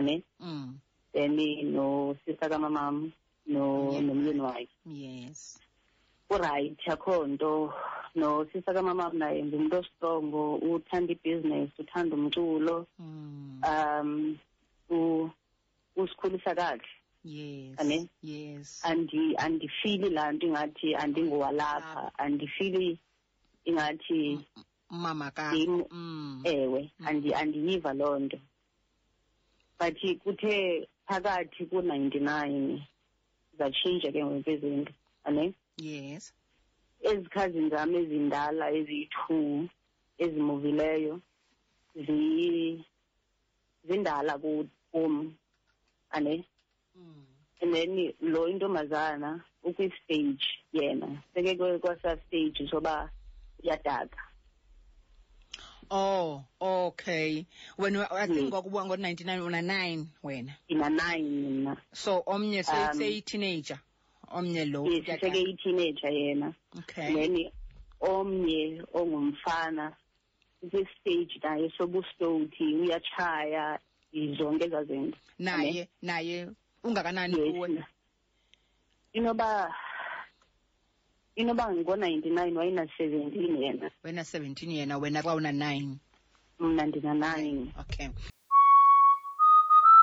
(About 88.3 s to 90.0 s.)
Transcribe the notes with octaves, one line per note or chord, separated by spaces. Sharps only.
C#6
D#6
D#6
E6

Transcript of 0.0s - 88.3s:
ane Mm. then nosista kamamam no Yeah. nomyeni wakhe yes uright akho nto nosista kamamam naye ngumntu ostrongo uthanda ibhizinesi uthanda umculo mm. um u- usikhulisa kakuhle yes. Ane? yes. Andi andifili laa nto ingathi andingowalapha. Andifili ingathi umama ka mm. ewe andi andiyiva loo nto. But kuthe phakathi ku-ninety-nine zatshintsha ke ngoku izinto ane yes. Ezi cousins zam ezindala eziyi-two ezimuvileyo zi- zindala ku- kum. Ane mm. And then lo intombazana ukwi-stage yena. Seke kwe- kwasaa stage soba uyadaka. Oh okay. Wena i think Yes. kwakubuka ngo-99 una-9 wena? Ina-nine mna so omnye Um, seyi-teenager omnye lo yes uyadala. seke i-teenager yena. Okay. Then omnye ongumfana kwi-stage naye sobustoti uyatshaya zonke ezaa zinto naye naye ungakanani kuwe? inoba inoba ngo-ninety-nine wayena-seventeen yena. Wena 17 yena wena xa una-9 mna ndina-nine. Okay.